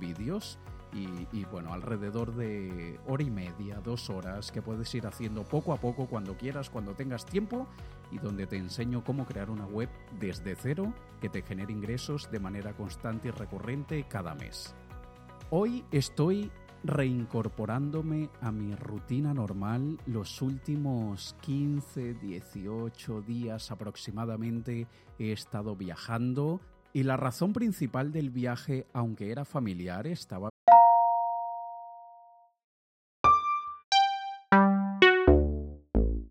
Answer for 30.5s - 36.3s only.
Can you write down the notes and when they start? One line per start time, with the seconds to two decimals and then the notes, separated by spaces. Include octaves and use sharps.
30.68 F5 A#5
33.24 D6
33.92 G5
34.52 G3
35.02 F#4
35.27 D2
35.95 A1